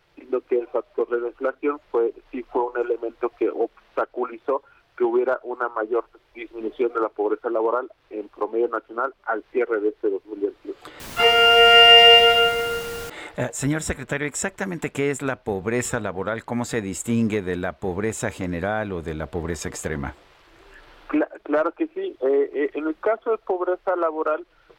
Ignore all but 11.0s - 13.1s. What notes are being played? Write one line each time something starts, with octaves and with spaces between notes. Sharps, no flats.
A#4 F5